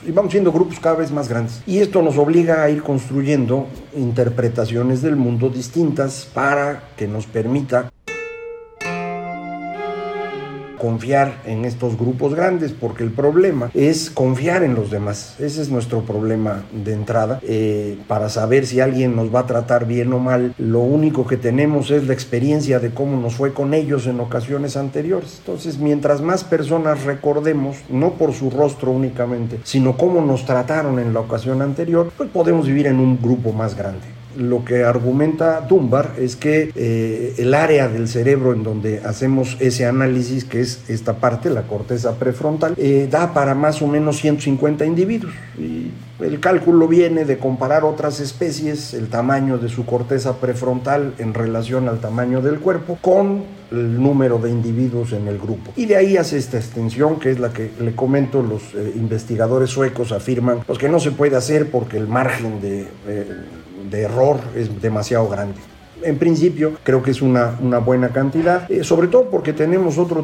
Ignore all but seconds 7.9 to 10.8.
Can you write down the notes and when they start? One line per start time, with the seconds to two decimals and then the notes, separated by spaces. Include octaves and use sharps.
8.08 A4 A#4
8.81 F3 G#4 A4 F5
9.32 D4
9.71 F#3 G4 G#4
10.32 D3 C#4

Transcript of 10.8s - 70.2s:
confiar en estos grupos grandes, porque el problema es confiar en los demás. Ese es nuestro problema de entrada. Eh, para saber si alguien nos va a tratar bien o mal, lo único que tenemos es la experiencia de cómo nos fue con ellos en ocasiones anteriores. Entonces, mientras más personas recordemos, no por su rostro únicamente, sino cómo nos trataron en la ocasión anterior, pues podemos vivir en un grupo más grande lo que argumenta Dunbar es que eh, el área del cerebro en donde hacemos ese análisis, que es esta parte, la corteza prefrontal, eh, da para más o menos 150 individuos. Y el cálculo viene de comparar otras especies, el tamaño de su corteza prefrontal en relación al tamaño del cuerpo, con el número de individuos en el grupo. Y de ahí hace esta extensión, que es la que le comento, los eh, investigadores suecos afirman pues, que no se puede hacer porque el margen de de error es demasiado grande. En principio creo que es una, una buena cantidad, eh, sobre todo porque tenemos otro